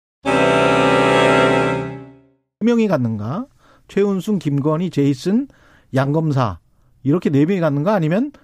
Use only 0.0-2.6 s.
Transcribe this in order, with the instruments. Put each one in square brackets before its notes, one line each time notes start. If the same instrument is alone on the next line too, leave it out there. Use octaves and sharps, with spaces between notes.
[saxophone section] D2 C3 E3 G3 C4 C#4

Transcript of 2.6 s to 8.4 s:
명이 갔는가? 최은순, 김건희, 제이슨, 양검사. 이렇게 네 명이 갔는가? 아니면